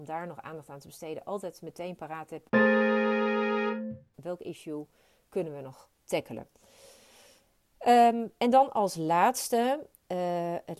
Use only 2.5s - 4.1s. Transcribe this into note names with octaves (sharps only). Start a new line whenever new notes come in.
A3 G#4 A#4 C5 A6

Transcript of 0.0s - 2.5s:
daar nog aandacht aan te besteden, altijd meteen paraat hebt